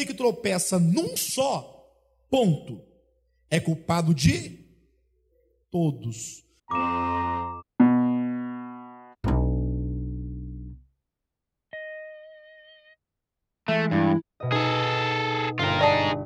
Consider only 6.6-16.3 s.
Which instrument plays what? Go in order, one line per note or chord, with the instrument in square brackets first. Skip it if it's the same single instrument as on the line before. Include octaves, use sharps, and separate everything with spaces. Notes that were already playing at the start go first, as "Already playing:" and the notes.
[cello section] F2 C4 [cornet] A#5 [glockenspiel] D6 E7
[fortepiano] B2
[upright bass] B1 D4
[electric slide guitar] D#5
[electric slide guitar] E3 G#3 [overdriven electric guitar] A3 [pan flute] E5
[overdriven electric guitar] G2 [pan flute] E4
[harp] B2 D#5
[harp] D#4 [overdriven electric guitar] G#4 A4
[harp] G1 [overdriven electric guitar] F4 A#4
[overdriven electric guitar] D#4 G#4 [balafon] D5 A5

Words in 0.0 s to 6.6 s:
que tropeça num só ponto é culpado de todos.